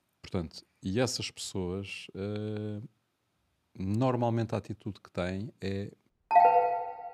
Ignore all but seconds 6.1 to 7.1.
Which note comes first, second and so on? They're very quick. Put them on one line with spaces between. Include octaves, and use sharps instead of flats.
A5 F5 G5 B4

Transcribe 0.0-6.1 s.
Portanto, e essas pessoas, uh, normalmente a atitude que têm é